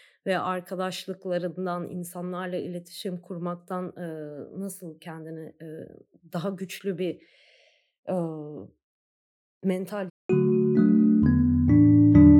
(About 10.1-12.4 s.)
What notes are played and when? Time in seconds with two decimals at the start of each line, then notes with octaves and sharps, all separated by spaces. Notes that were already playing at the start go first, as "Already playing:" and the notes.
10.29 D3 F#3 A3 F#4
10.75 F#3 A3 D4
11.22 E2 D3 B3
11.68 A2 E3 D4
12.15 E2 D3 F#3 D4